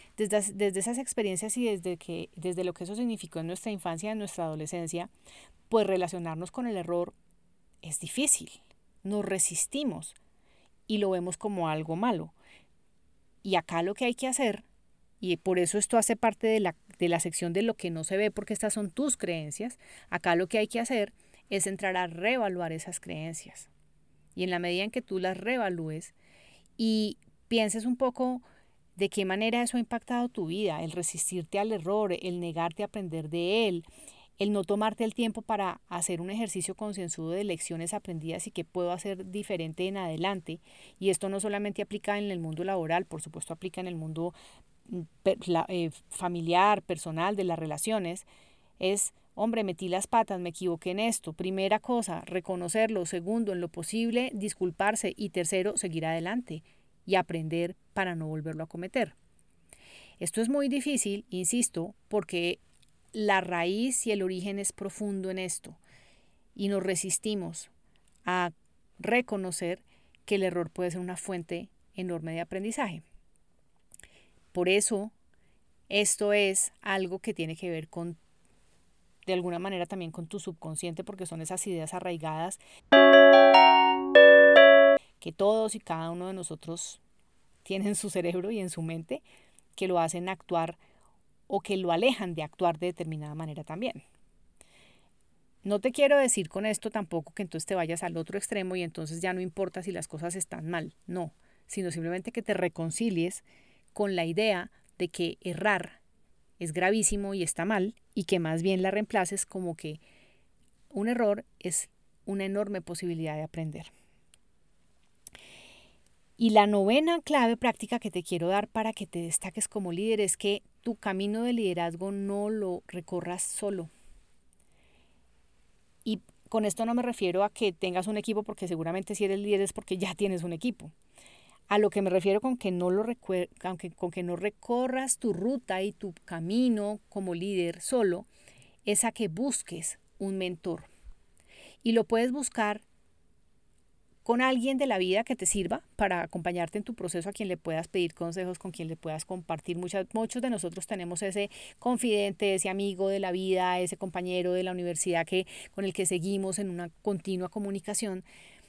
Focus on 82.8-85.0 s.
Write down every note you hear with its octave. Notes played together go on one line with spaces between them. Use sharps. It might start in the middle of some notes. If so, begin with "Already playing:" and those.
C#4 F#4 C#5 E5
C#5 E5
E5 G5
F#5 A#5
B4 D5
C#5 E5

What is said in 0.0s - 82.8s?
desde, desde esas experiencias y desde, que, desde lo que eso significó en nuestra infancia, en nuestra adolescencia, pues relacionarnos con el error es difícil, nos resistimos y lo vemos como algo malo. Y acá lo que hay que hacer, y por eso esto hace parte de la de la sección de lo que no se ve porque estas son tus creencias, acá lo que hay que hacer es entrar a reevaluar esas creencias. Y en la medida en que tú las reevalúes y pienses un poco de qué manera eso ha impactado tu vida, el resistirte al error, el negarte a aprender de él, el no tomarte el tiempo para hacer un ejercicio concienzudo de lecciones aprendidas y que puedo hacer diferente en adelante. Y esto no solamente aplica en el mundo laboral, por supuesto aplica en el mundo eh, familiar, personal, de las relaciones, es, hombre, metí las patas, me equivoqué en esto. Primera cosa, reconocerlo. Segundo, en lo posible, disculparse. Y tercero, seguir adelante y aprender para no volverlo a cometer. Esto es muy difícil, insisto, porque la raíz y el origen es profundo en esto y nos resistimos a reconocer que el error puede ser una fuente enorme de aprendizaje. Por eso, esto es algo que tiene que ver con, de alguna manera también con tu subconsciente, porque son esas ideas arraigadas